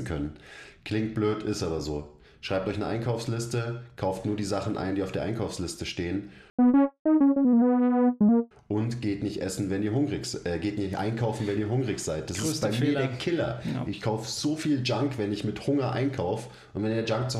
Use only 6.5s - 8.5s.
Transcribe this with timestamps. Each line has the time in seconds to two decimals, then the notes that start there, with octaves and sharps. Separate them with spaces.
6.59 B3
6.74 C#4
7.05 D#4
7.20 C#4
7.36 C#4
7.45 B3
7.53 A#3
7.62 B3
8.21 G#3
8.29 A#3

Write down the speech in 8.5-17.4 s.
und geht nicht essen, wenn ihr hungrig äh, geht nicht einkaufen, wenn ihr hungrig seid. Das Größte ist bei Fehler. mir der Killer. Ja. Ich kaufe so viel Junk, wenn ich mit Hunger einkaufe und wenn der Junk zu